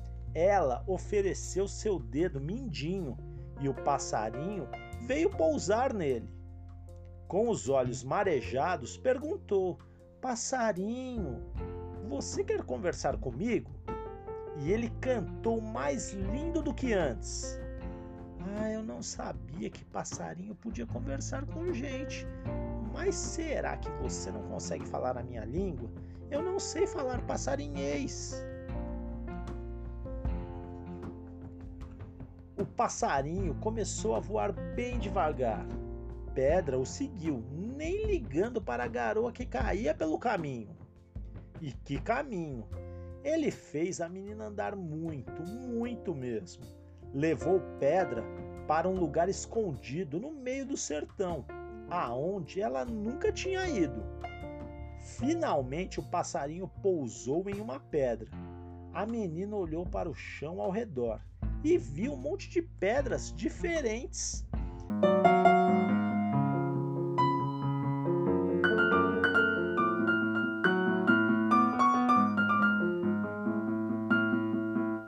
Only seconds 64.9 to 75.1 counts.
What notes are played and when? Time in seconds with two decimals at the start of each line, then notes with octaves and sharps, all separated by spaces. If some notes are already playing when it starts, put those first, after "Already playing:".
Already playing: G#2
65.03 F#3 D5
65.24 F#3 F5
65.45 F#3 F5
65.68 G#2
65.88 G#2
66.10 G#2
66.33 C#3
66.53 F3
66.75 C#3
66.96 F3
67.18 C#3 B5
67.40 C#3
67.62 C#3
67.83 C#3
68.05 F3
68.26 F#2
68.49 F3
68.64 F#6
68.70 A3
68.78 F6
68.91 F#2 D6
69.13 F#2
69.24 F#6
69.35 A3 F6
69.56 F3
69.77 A2 D6
69.99 A2
70.07 F6
70.22 A2
70.35 F6
70.43 A2
70.64 F#3 F#6
70.87 A2
71.07 A2 F6
71.29 A2
71.51 B3 D6
71.73 B3
71.79 C#6
71.94 B3
72.09 D6
72.16 G#2
72.37 G#2 F6
72.49 D6
72.59 G#2 F6
72.80 F3
73.03 G#2
73.23 G#3
73.46 A2
73.67 A2
73.89 A2
74.10 A2 F6
74.32 A2
74.53 A2
74.75 A2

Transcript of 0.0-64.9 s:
Ela ofereceu seu dedo mindinho e o passarinho veio pousar nele. Com os olhos marejados, perguntou: Passarinho, Você quer conversar comigo? E ele cantou mais lindo do que antes. Ah, eu não sabia que passarinho podia conversar com gente. Mas será que você não consegue falar a minha língua? Eu não sei falar passarinhês. O passarinho começou a voar bem devagar. Pedra o seguiu, nem ligando para a garoa que caía pelo caminho. E que caminho! Ele fez a menina andar muito, muito mesmo. Levou Pedra para um lugar escondido no meio do sertão, aonde ela nunca tinha ido. Finalmente o passarinho pousou em uma pedra. A menina olhou para o chão ao redor e viu um monte de pedras diferentes.